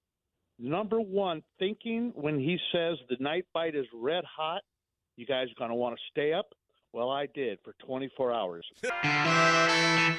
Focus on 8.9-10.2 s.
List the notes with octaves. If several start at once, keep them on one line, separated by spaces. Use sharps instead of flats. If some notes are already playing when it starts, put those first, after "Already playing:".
Already playing: G3 A#3 F4
D3
E3 D4 G4 C5 E5
A3 E4 A4
E3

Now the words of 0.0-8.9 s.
number one, thinking when he says the night bite is red hot, you guys are going to want to stay up. Well, I did for 24 hours.